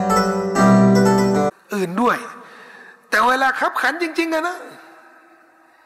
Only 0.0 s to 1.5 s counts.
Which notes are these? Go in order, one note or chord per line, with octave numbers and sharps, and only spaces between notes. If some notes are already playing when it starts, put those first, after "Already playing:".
Already playing: G2 F#3
A4
B4
C2 B2 G3 G4
B4
A4
B4
D3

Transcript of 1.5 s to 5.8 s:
อื่นด้วยแต่เวลาขับขันจริง ๆอะนะ